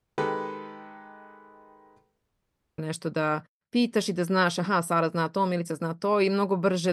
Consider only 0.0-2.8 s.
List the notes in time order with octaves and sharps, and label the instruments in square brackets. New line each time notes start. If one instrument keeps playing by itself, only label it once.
[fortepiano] D#3 G#3 G4 A4 B4